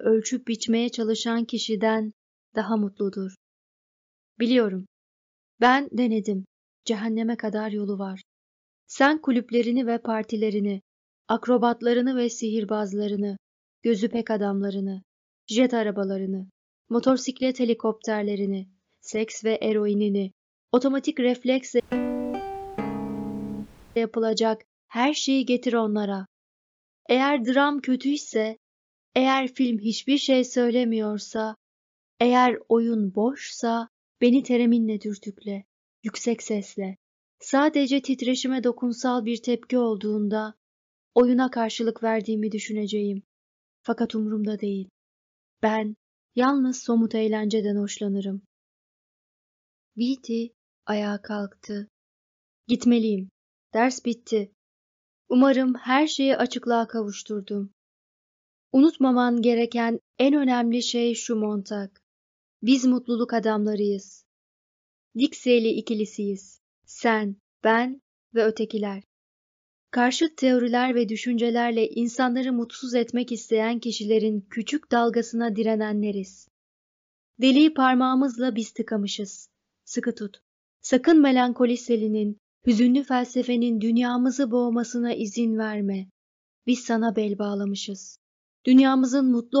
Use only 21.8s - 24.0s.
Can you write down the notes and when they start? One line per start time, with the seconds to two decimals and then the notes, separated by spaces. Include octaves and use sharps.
21.92 B3 D4
22.34 G4
22.78 G#2 C#3 A3 G#4 A#4